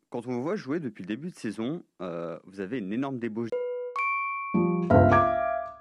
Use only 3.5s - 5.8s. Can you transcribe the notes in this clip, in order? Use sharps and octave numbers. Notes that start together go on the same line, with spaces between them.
B4
C#6 D7
F3 G3
G1 C#2 E5 F5 F6
D6 G#6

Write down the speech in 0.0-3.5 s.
Quand on vous voit jouer depuis le début de saison, vous avez une énorme débauche